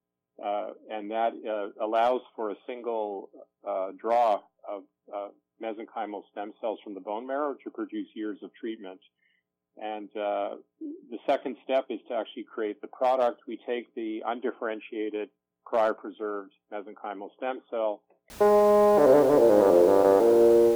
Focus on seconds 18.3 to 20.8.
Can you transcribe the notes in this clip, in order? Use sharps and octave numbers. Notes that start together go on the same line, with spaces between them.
G#3
D3
C3
D3
C3
D3
A#2
G#2
G2
F2
G2
G2
A#2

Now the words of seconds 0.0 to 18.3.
Uh, and that uh, allows for a single uh, draw of mesenchymal stem cells from the bone marrow to produce years of treatment. And uh, the second step is to actually create the product. We take the undifferentiated cryopreserved mesenchymal stem cell,